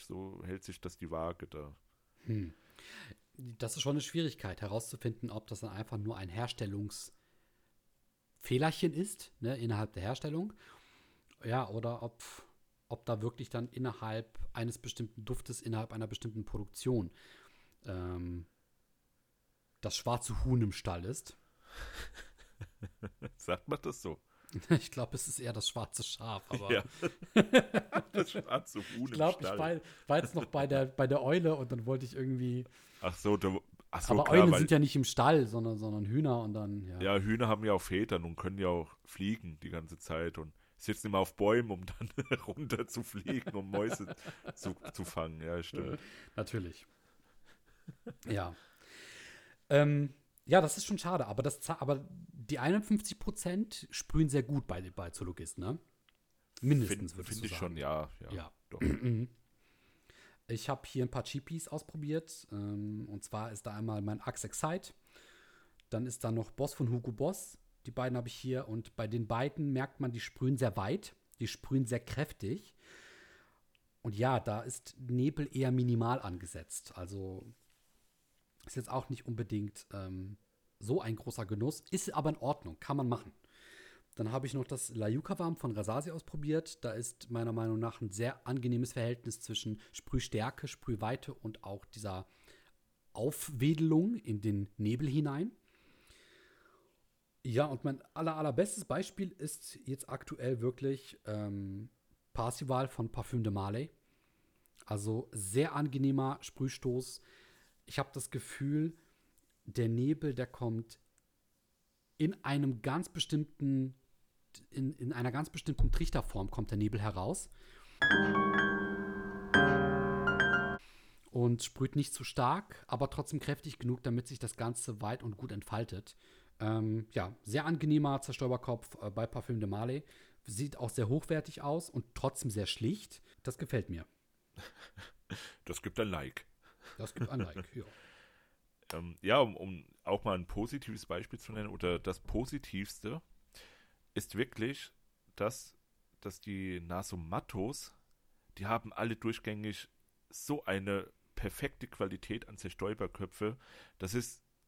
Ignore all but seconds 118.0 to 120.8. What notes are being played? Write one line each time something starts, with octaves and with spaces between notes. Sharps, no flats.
G#6
G#2 D#3 G3 G6
C#6
G#6
G6
D#2 C#3 G3 G6
F6
G6
F6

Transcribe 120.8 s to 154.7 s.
und sprüht nicht zu stark, aber trotzdem kräftig genug, damit sich das Ganze weit und gut entfaltet. Ähm, ja, sehr angenehmer Zerstäuberkopf äh, bei Parfüm de Marley. Sieht auch sehr hochwertig aus und trotzdem sehr schlicht. Das gefällt mir. Das gibt ein Like. Das gibt ein Like, ja. Ähm, ja, um, um auch mal ein positives Beispiel zu nennen, oder das Positivste ist wirklich, dass, dass die Nasomattos, die haben alle durchgängig so eine perfekte Qualität an Zerstäuberköpfe. Das ist